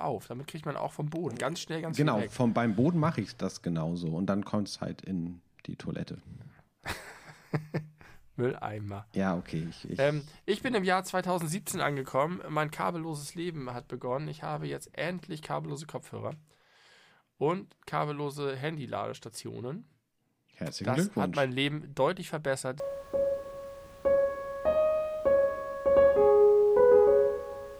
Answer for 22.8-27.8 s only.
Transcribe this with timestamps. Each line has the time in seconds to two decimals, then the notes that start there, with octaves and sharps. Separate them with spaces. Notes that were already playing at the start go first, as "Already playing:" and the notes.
Already playing: C#5
23.14 C#5
24.05 C#5
24.65 D#5
25.25 C#5
25.86 C#5
25.97 C#5
26.16 G#4
26.76 B4
26.91 G#4
27.07 C#5